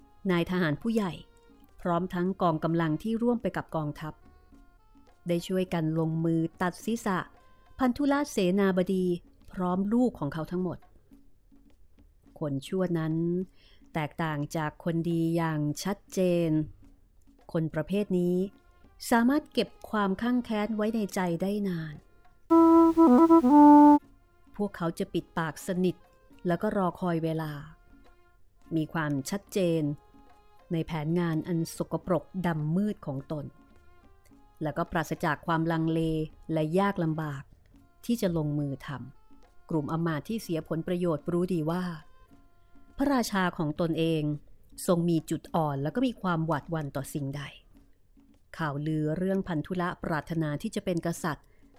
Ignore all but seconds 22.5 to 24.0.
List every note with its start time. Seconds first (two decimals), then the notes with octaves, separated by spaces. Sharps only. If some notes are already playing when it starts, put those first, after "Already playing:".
Already playing: E4
22.96 E4
23.07 B3
23.18 E4
23.28 E4
23.42 B3
23.50 D4